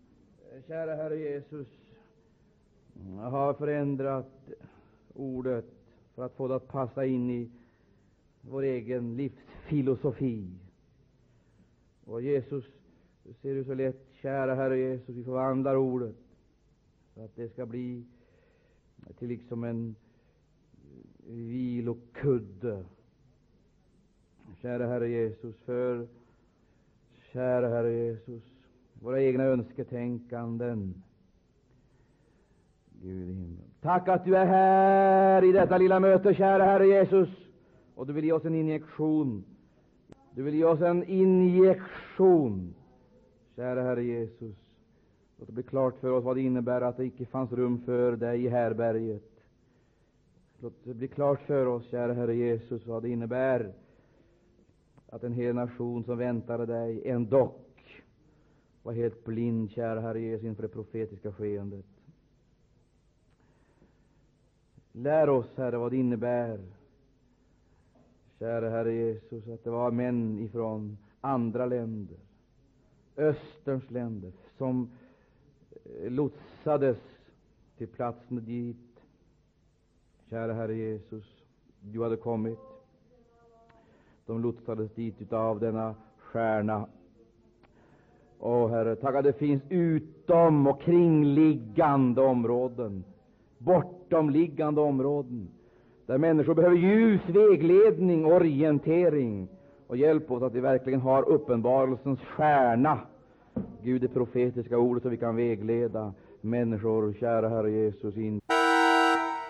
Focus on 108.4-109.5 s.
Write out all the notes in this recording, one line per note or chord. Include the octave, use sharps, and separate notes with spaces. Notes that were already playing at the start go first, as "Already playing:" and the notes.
E4 A#4 E5 F#5 G5 A#5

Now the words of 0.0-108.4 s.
eh, kära Herre Jesus, har förändrat ordet för att få det att passa in i vår egen livsfilosofi. Och Jesus, du ser du så lätt, kära Herre Jesus, vi förvandlar ordet så att det ska bli till liksom en vilokudde. Kära Herre Jesus, för kära Herre Jesus, våra egna önsketänkanden. Gud i himlen. Tack att du är här i detta lilla möte, kära Herre Jesus. Och du vill ge oss en injektion. Du vill ge oss en injektion, kära Herre Jesus. Låt det bli klart för oss vad det innebär att det icke fanns rum för dig i härberget. Låt det bli klart för oss, kära Herre Jesus, vad det innebär att en hel nation som väntade dig ändock var helt blind, kära Herre Jesus, inför det profetiska skeendet. Lär oss, Herre, vad det innebär, kära Herre Jesus, att det var män ifrån andra länder, Österns länder, som lotsades till platsen dit, kära Herre Jesus, du hade kommit. De lotsades dit utav denna stjärna. Åh Herre, tack att det finns utom och kringliggande områden, bortomliggande områden, där människor behöver ljus, vägledning, orientering och hjälp oss att vi verkligen har uppenbarelsens stjärna, Gud, det profetiska ordet, så vi kan vägleda människor, kära Herre Jesus, in